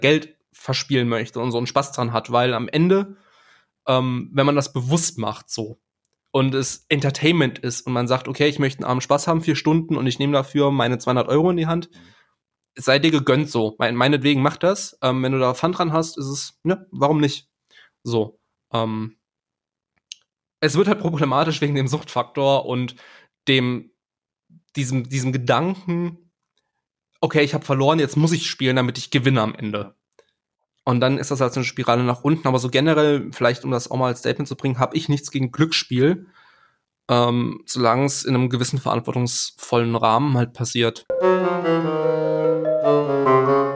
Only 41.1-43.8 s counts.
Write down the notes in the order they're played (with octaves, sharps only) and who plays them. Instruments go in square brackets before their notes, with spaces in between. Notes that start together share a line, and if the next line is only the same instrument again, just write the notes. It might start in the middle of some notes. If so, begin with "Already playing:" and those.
Already playing: [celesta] C5
[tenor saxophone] F#3
F3
E3
D#3
[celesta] B4
C5
B4
D#5
[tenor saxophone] D3 [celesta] E5
[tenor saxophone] C#3
[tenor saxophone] C3 [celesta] C6
[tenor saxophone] C#3 [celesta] C#6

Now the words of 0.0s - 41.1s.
Geld verspielen möchte und so einen Spaß dran hat, weil am Ende, ähm, wenn man das bewusst macht, so, und es Entertainment ist und man sagt, okay, ich möchte einen Abend Spaß haben, vier Stunden und ich nehme dafür meine 200 Euro in die Hand, sei dir gegönnt so. Mein, meinetwegen mach das. Ähm, wenn du da Fun dran hast, ist es, ne, warum nicht? So. Ähm, es wird halt problematisch wegen dem Suchtfaktor und dem, diesem, diesem Gedanken, okay, ich habe verloren, jetzt muss ich spielen, damit ich gewinne am Ende. Und dann ist das halt so eine Spirale nach unten. Aber so generell, vielleicht um das auch mal als Statement zu bringen, habe ich nichts gegen Glücksspiel, ähm, solange es in einem gewissen verantwortungsvollen Rahmen halt passiert.